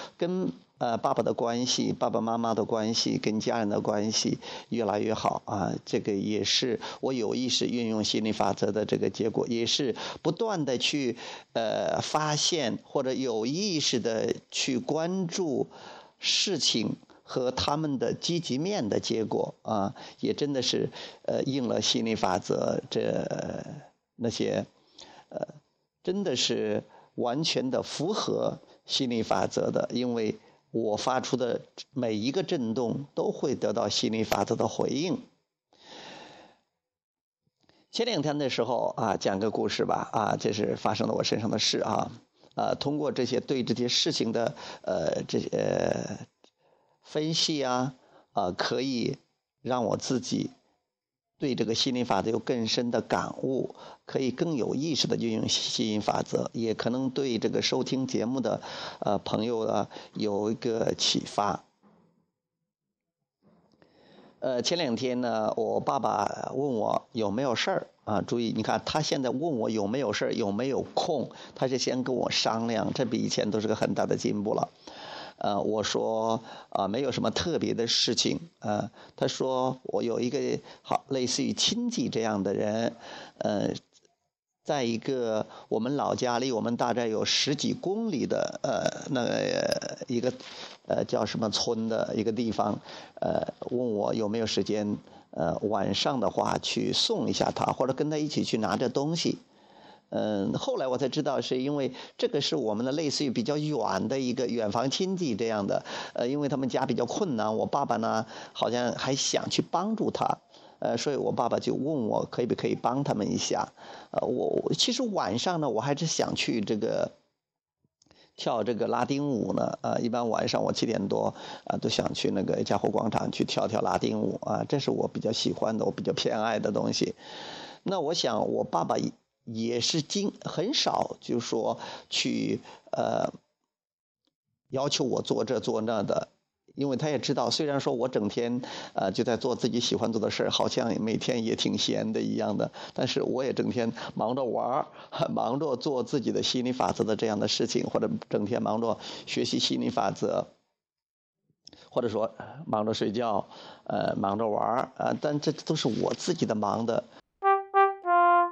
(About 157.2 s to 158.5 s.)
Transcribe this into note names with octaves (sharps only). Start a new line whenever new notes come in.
G4
G4
F4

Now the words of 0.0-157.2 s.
跟。呃，爸爸的关系，爸爸妈妈的关系，跟家人的关系越来越好啊！这个也是我有意识运用心理法则的这个结果，也是不断的去呃发现或者有意识的去关注事情和他们的积极面的结果啊！也真的是呃应了心理法则这那些呃，真的是完全的符合心理法则的，因为。我发出的每一个震动都会得到心理法则的回应。前两天的时候啊，讲个故事吧啊，这是发生在我身上的事啊啊，通过这些对这些事情的呃这些分析啊啊，可以让我自己。对这个心理法则有更深的感悟，可以更有意识的运用吸引法则，也可能对这个收听节目的呃朋友啊有一个启发。呃，前两天呢，我爸爸问我有没有事儿啊？注意，你看他现在问我有没有事儿，有没有空，他是先跟我商量，这比以前都是个很大的进步了。呃，我说啊，没有什么特别的事情。呃，他说我有一个好类似于亲戚这样的人，呃，在一个我们老家离我们大概有十几公里的呃那个一个呃叫什么村的一个地方，呃，问我有没有时间，呃，晚上的话去送一下他，或者跟他一起去拿着东西。嗯，后来我才知道，是因为这个是我们的类似于比较远的一个远房亲戚这样的，呃，因为他们家比较困难，我爸爸呢好像还想去帮助他，呃，所以我爸爸就问我可不可以帮他们一下，呃，我其实晚上呢我还是想去这个跳这个拉丁舞呢，啊，一般晚上我七点多啊都想去那个嘉湖广场去跳跳拉丁舞啊，这是我比较喜欢的，我比较偏爱的东西。那我想我爸爸。也是经很少，就说去呃要求我做这做那的，因为他也知道，虽然说我整天呃就在做自己喜欢做的事儿，好像每天也挺闲的一样的，但是我也整天忙着玩儿，忙着做自己的心理法则的这样的事情，或者整天忙着学习心理法则。或者说忙着睡觉，呃，忙着玩儿啊，但这都是我自己的忙的。